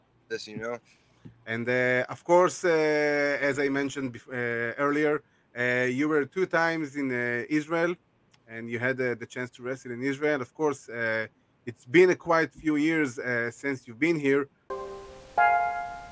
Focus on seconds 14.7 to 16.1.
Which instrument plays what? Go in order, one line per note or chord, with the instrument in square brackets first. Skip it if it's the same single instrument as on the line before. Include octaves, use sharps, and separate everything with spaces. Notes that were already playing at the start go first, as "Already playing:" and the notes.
Already playing: [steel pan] G4 C5
F5 G#5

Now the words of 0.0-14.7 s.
This, you know. And uh, of course, uh, as I mentioned uh, earlier, uh, you were two times in uh, Israel, and you had uh, the chance to wrestle in Israel. Of course, uh, it's been a quite few years uh, since you've been here,